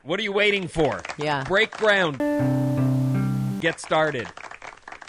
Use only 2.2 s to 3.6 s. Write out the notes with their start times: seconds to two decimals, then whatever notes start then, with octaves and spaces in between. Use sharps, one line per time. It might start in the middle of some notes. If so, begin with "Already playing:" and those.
Already playing: D4
2.39 C3
2.77 C3
3.15 G3